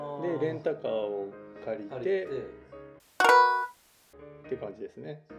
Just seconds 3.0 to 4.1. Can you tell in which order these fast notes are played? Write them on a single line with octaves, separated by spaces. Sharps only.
F#4 A#4 B4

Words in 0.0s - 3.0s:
レンタカーを借り借てりて。